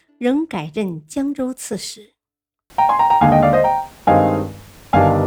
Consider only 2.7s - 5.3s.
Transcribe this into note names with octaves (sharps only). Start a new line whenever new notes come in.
G5 A#5
G#5 C6
G5 A#5
G5 A#5
D#2 D3 G#3 F5 G#5
D#5 G5
D5 F5
C5 D#5
G5 A#5
G2 D#3 G#3 C4 D#4 F5 G#5
G1 G2 D#3 G3 D4 F5 G#5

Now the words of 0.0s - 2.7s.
仍改任江州刺史。